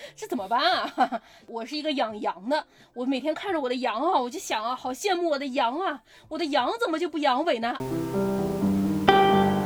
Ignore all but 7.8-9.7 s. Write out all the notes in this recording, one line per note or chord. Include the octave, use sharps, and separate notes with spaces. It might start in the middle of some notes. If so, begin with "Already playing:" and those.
Already playing: C3
E3
G3
E2
G2
D#3
G1 G4
G1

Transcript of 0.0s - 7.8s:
这怎么办啊？我是一个养羊的，我每天看着我的羊啊，我就想啊，好羡慕我的羊啊，我的羊怎么就不阳痿呢？